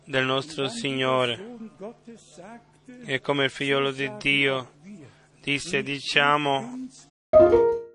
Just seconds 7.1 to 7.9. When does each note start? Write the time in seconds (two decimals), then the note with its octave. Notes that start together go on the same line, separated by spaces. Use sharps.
7.33 D#5
7.40 F4
7.46 G#4
7.52 A#4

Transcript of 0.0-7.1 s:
del nostro Signore. E come il figliolo di Dio disse, diciamo